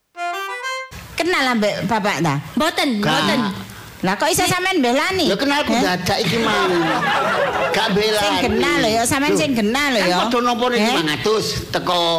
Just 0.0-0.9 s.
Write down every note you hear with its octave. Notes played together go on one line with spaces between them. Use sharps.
F4
G4
B4
C5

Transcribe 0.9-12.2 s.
Kenal ambek bapak ta? Mboten, mboten. Lah kok iso sampean belani? Ya kenal aku Eh? dadak iki mang. Gak bela. Sing genah lho ya, sampean sing genah lho ya. Kan padha nopo Eh? 500 teko